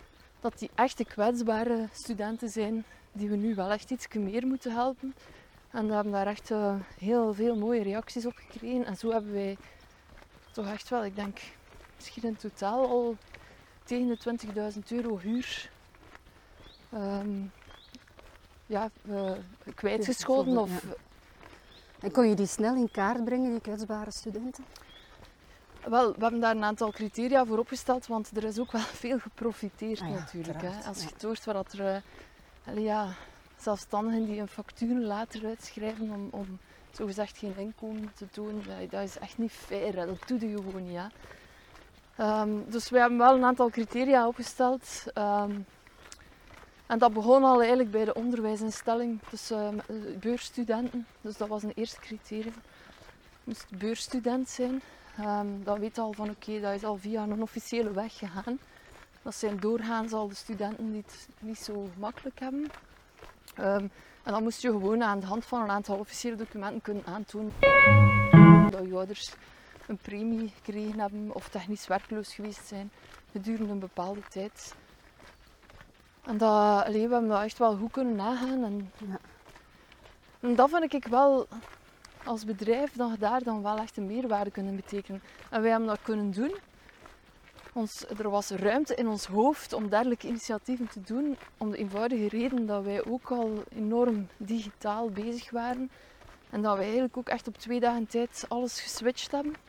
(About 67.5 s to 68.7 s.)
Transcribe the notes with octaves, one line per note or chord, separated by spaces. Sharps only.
C#5
G#2
E3 G#3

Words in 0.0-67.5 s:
dat die echte kwetsbare studenten zijn die we nu wel echt iets meer moeten helpen. En we hebben daar echt eh, heel veel mooie reacties op gekregen. En zo hebben wij toch echt wel, ik denk, misschien in totaal al tegen de 20.000 euro huur ehm, ja, eh, kwijtgescholden. Of, Ja. En kon je die snel in kaart brengen, die kwetsbare studenten? Wel, we hebben daar een aantal criteria voor opgesteld, want er is ook wel veel geprofiteerd Ah ja, natuurlijk. Hè. Als je het hoort dat er allee, ja, zelfstandigen die een factuur later uitschrijven om, om zogezegd geen inkomen te ja, dat is echt niet fair. Hè. Dat doe je gewoon niet. Hè. Ehm, dus we hebben wel een aantal criteria opgesteld. Ehm, en dat begon al eigenlijk bij de onderwijsinstelling, dus eh, met, beursstudenten. Dus dat was een eerste criterium. Moest beursstudent zijn. Ehm, dan weet al van oké, dat is al via een officiële weg gegaan. Dat zijn doorgaans al de studenten die niet zo makkelijk hebben. Ehm, en dan moest je gewoon aan de hand van een aantal officiële documenten kunnen aantonen